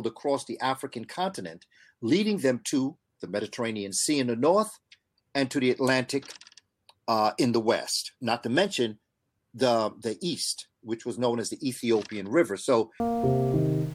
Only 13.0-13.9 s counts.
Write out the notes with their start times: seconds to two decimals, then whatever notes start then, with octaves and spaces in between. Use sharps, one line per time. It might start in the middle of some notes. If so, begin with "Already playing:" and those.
Already playing: A#3
13.23 C3
13.54 D#3